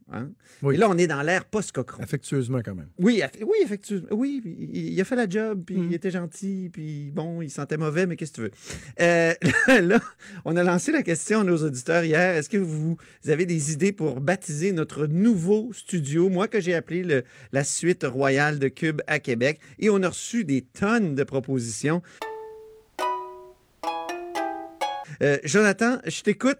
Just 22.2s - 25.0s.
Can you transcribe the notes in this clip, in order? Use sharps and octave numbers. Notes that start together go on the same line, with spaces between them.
A4
F#4 D#5 B5
E3 G#5
F4
E4 G4 G#4
C#5 F#5 G#5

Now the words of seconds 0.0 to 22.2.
Hein? Oui. Et là, on est dans l'ère post-Cochron. Affectueusement quand même. Oui, aff- oui, effectivement. Oui, il a fait la job, puis Mm. il était gentil, puis bon, il sentait mauvais, mais qu'est-ce que tu veux? Euh, là, on a lancé la question à nos auditeurs hier. Est-ce que vous, vous avez des idées pour baptiser notre nouveau studio? Moi, que j'ai appelé le- la suite royale de Cube à Québec. Et on a reçu des tonnes de propositions.